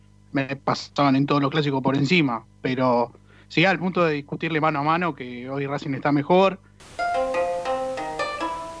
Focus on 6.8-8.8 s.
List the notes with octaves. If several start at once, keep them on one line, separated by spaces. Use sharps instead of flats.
F5
C4
F3
C4
D#3
D5
E4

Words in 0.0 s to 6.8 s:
me pasaban en todos los clásicos por encima. Pero sí, al punto de discutirle mano a mano que hoy Racing está mejor